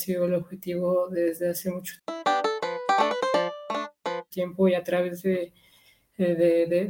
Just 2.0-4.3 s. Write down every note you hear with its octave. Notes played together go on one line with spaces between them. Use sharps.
E4
B3 D4 G4
A4
F3 B4
G4
A3 D4 A4
B4
C5
F3 D5
A3 D4
F3 B4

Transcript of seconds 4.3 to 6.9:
tiempo y a través de, de,